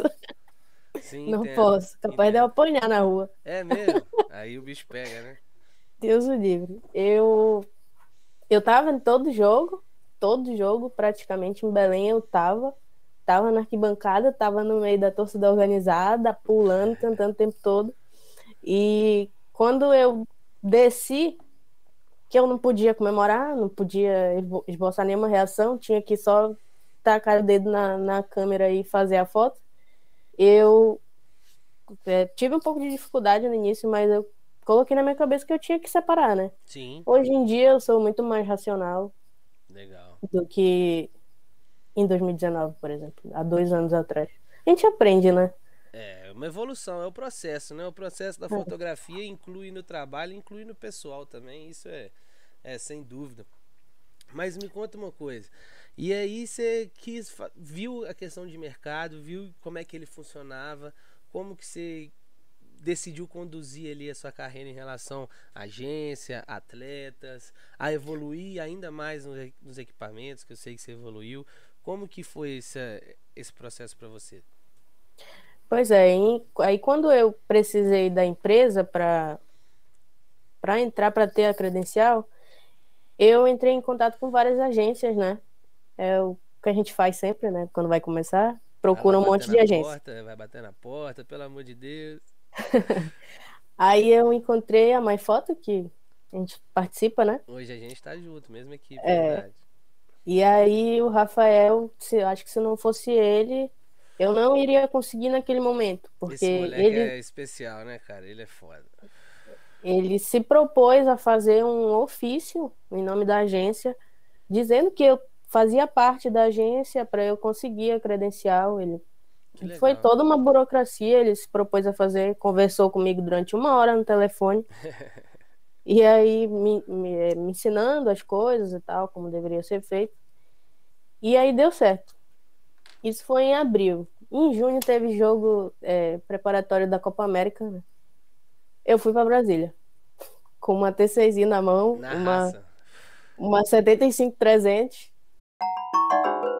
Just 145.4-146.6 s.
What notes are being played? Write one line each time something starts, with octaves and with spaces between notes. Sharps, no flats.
F#5 A#5
B5
E4 A#5 C#6
D#4 D5 E5 F#5 C6
D4 F#4 G#4 C5 B5 E6
B4 C5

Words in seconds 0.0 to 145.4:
Não, Sim, não posso. Capaz entendo. de eu apanhar na rua. É mesmo? Aí o bicho pega, né? Deus o livre. Eu, eu tava em todo jogo, todo jogo, praticamente em Belém eu tava. Tava na arquibancada, tava no meio da torcida organizada, pulando, cantando o tempo todo. E quando eu desci, que eu não podia comemorar, não podia esboçar nenhuma reação, tinha que só tacar o dedo na, na câmera e fazer a foto. Eu é, tive um pouco de dificuldade no início, mas eu coloquei na minha cabeça que eu tinha que separar, né? Sim. Hoje em dia eu sou muito mais racional Legal. do que em 2019, por exemplo, há dois anos atrás. A gente aprende, né? É, uma evolução, é o processo, né? O processo da fotografia inclui no trabalho, inclui no pessoal também, isso é, é sem dúvida. Mas me conta uma coisa. E aí você quis viu a questão de mercado, viu como é que ele funcionava, como que você decidiu conduzir ali a sua carreira em relação à agência, atletas, a evoluir ainda mais nos equipamentos, que eu sei que você evoluiu. Como que foi esse, esse processo para você? Pois é, aí quando eu precisei da empresa para para entrar para ter a credencial, eu entrei em contato com várias agências, né? É o que a gente faz sempre, né? Quando vai começar, procura um monte de agência. Porta, vai bater na porta, pelo amor de Deus. Aí eu encontrei a MyFoto, que a gente participa, né? Hoje a gente tá junto, mesma equipe, é. verdade. E aí o Rafael, se, acho que se não fosse ele, eu não iria conseguir naquele momento. Porque Esse moleque ele é especial, né, cara? Ele é foda. Ele se propôs a fazer um ofício em nome da agência, dizendo que eu fazia parte da agência para eu conseguir a credencial. Ele foi toda uma burocracia, ele se propôs a fazer, conversou comigo durante uma hora no telefone. e aí me, me, me, ensinando as coisas e tal, como deveria ser feito. E aí deu certo. Isso foi em abril. Em junho teve jogo é, preparatório da Copa América. Né? Eu fui para Brasília. Com uma T6 na mão, na uma, raça. uma 75 300.